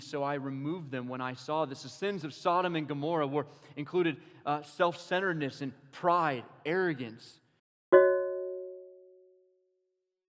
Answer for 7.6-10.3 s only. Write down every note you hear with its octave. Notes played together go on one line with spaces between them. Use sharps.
F#4 C#5 D#5